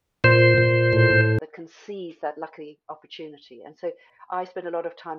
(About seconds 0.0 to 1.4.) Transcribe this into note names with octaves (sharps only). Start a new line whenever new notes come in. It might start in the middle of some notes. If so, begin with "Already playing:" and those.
A#2 C5
A#2
A2